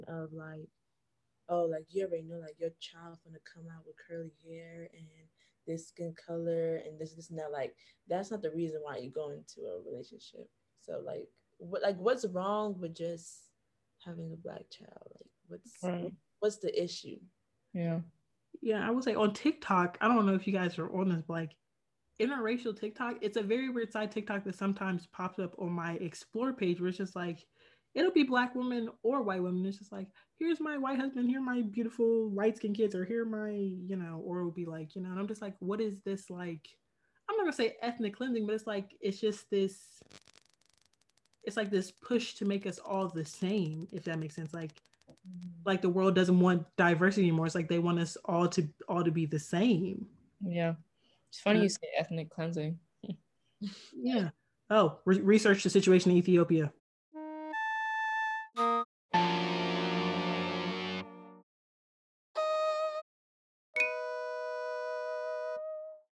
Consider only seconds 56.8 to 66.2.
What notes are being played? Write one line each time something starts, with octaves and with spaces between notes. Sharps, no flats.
D#4
A5
A#3 D#6
C#2 F#2 F3 F#3 A#3 D4 A5
D#5
B4 D#5 C#7 D#7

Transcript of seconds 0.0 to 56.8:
of like, oh, like you already know like your child's gonna come out with curly hair and this skin color and this and that like that's not the reason why you go into a relationship so like what like what's wrong with just having a black child like what's right. what's the issue yeah yeah i would say on tiktok i don't know if you guys are on this but like interracial tiktok it's a very weird side tiktok that sometimes pops up on my explore page where it's just like it'll be black women or white women. It's just like, here's my white husband, here my beautiful light skinned kids, or here my, you know, or it'll be like, you know, and I'm just like, what is this like? I'm not gonna say ethnic cleansing, but it's like it's just this it's like this push to make us all the same, if that makes sense. Like like the world doesn't want diversity anymore. It's like they want us all to all to be the same. Yeah. It's funny you say ethnic cleansing. yeah. Oh, re- research the situation in Ethiopia,